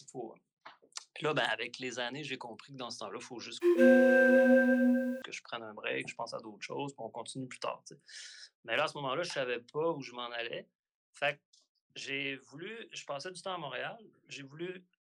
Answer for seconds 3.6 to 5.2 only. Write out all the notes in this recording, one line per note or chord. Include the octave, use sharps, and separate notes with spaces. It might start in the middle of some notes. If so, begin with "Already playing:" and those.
F4
B3 C5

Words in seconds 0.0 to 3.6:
Faut... Puis là, ben, avec les années, j'ai compris que dans ce temps-là, il faut juste